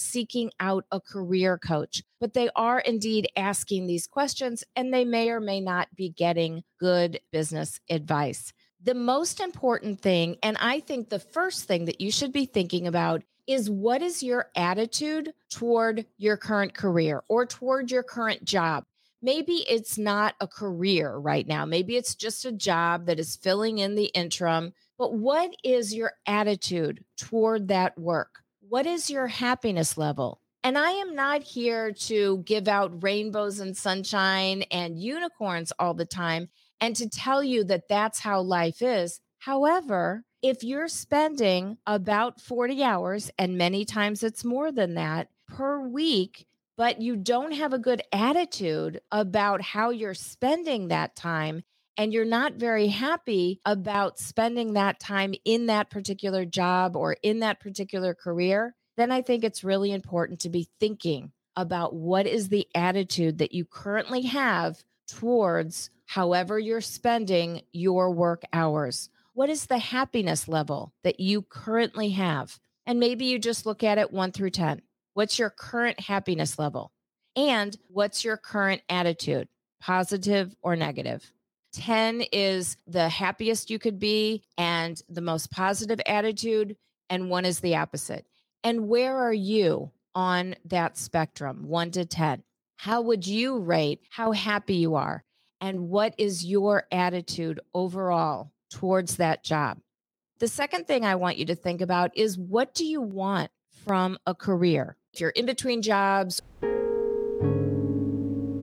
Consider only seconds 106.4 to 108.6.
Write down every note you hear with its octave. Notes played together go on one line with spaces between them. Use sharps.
A#3 C4 G#4 A#4
G#2 D3 A3 C#4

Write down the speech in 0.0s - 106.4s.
seeking out a career coach, but they are indeed asking these questions and they may or may not be getting good business advice. The most important thing, and I think the first thing that you should be thinking about is what is your attitude toward your current career or toward your current job? Maybe it's not a career right now. Maybe it's just a job that is filling in the interim. But what is your attitude toward that work? What is your happiness level? And I am not here to give out rainbows and sunshine and unicorns all the time and to tell you that that's how life is. However, if you're spending about 40 hours, and many times it's more than that per week, but you don't have a good attitude about how you're spending that time, and you're not very happy about spending that time in that particular job or in that particular career, then I think it's really important to be thinking about what is the attitude that you currently have towards however you're spending your work hours. What is the happiness level that you currently have? And maybe you just look at it one through 10. What's your current happiness level? And what's your current attitude, positive or negative? 10 is the happiest you could be and the most positive attitude, and one is the opposite. And where are you on that spectrum, one to 10? How would you rate how happy you are? And what is your attitude overall towards that job? The second thing I want you to think about is what do you want from a career? If you're in between jobs